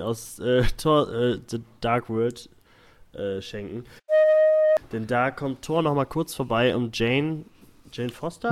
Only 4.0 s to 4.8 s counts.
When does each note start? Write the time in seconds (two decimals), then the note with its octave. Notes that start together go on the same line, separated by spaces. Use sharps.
4.10 D#5
4.27 D#5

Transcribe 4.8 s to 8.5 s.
Denn da kommt Thor nochmal kurz vorbei, um Jane. Jane Foster?